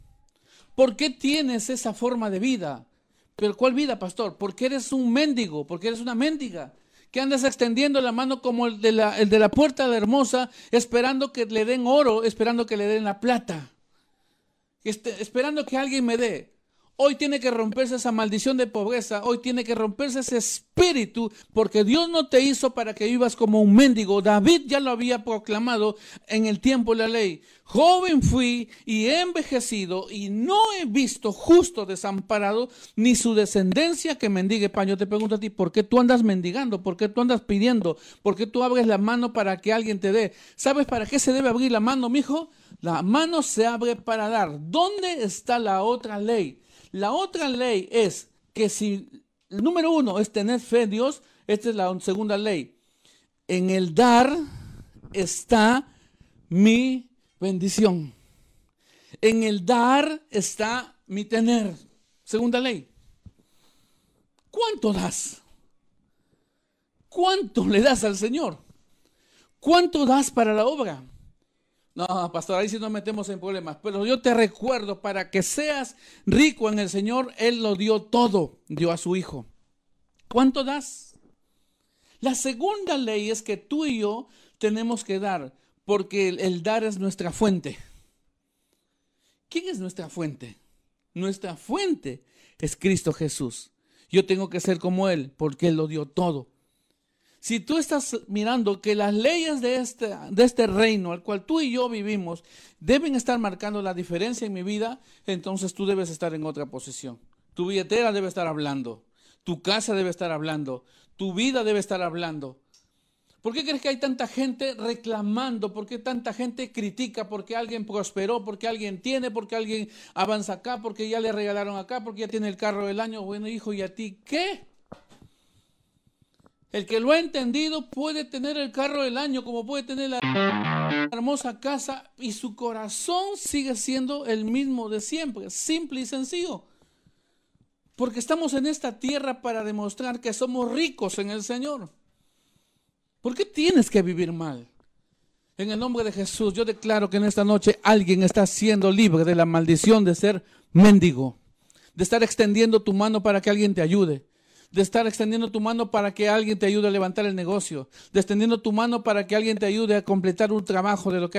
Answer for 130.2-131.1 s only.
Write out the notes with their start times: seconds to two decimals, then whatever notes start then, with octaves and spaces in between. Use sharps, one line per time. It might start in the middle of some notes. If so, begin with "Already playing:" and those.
130.23 C3
130.35 G3
130.49 G#2
130.64 D#2
130.91 D3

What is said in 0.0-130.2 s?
¿Por qué tienes esa forma de vida? ¿Pero cuál vida, pastor? Porque eres un mendigo, porque eres una mendiga. Que andas extendiendo la mano como el de la, de la puerta de hermosa, esperando que le den oro, esperando que le den la plata. Este, esperando que alguien me dé. Hoy tiene que romperse esa maldición de pobreza, hoy tiene que romperse ese espíritu, porque Dios no te hizo para que vivas como un mendigo. David ya lo había proclamado en el tiempo de la ley. Joven fui y he envejecido y no he visto justo desamparado ni su descendencia que mendigue pan. Yo te pregunto a ti, ¿por qué tú andas mendigando? ¿Por qué tú andas pidiendo? ¿Por qué tú abres la mano para que alguien te dé? ¿Sabes para qué se debe abrir la mano, mijo? La mano se abre para dar. ¿Dónde está la otra ley? La otra ley es que si el número uno es tener fe en Dios, esta es la segunda ley. En el dar está mi bendición. En el dar está mi tener. Segunda ley. ¿Cuánto das? ¿Cuánto le das al Señor? ¿Cuánto das para la obra? No, pastor, ahí sí nos metemos en problemas. Pero yo te recuerdo, para que seas rico en el Señor, Él lo dio todo, dio a su Hijo. ¿Cuánto das? La segunda ley es que tú y yo tenemos que dar, porque el, el dar es nuestra fuente. ¿Quién es nuestra fuente? Nuestra fuente es Cristo Jesús. Yo tengo que ser como Él, porque Él lo dio todo. Si tú estás mirando que las leyes de este, de este reino al cual tú y yo vivimos deben estar marcando la diferencia en mi vida, entonces tú debes estar en otra posición. Tu billetera debe estar hablando, tu casa debe estar hablando, tu vida debe estar hablando. ¿Por qué crees que hay tanta gente reclamando? ¿Por qué tanta gente critica? Porque alguien prosperó, porque alguien tiene, porque alguien avanza acá, porque ya le regalaron acá, porque ya tiene el carro del año. Bueno, hijo, ¿y a ti qué? El que lo ha entendido puede tener el carro del año, como puede tener la